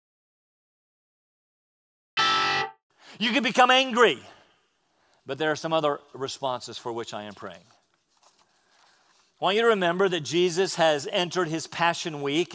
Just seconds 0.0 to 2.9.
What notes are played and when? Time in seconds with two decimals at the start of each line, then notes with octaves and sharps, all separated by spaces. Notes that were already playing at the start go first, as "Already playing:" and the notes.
2.19 G4 A4